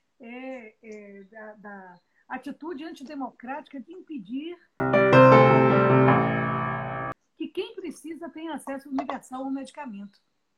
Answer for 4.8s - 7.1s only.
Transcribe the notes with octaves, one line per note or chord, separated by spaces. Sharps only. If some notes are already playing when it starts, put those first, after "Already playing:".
Already playing: C2
G3 D5
C3 C5
D2 A4
C3
G3
C3
A1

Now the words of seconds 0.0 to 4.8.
é, é, da, da atitude antidemocrática de impedir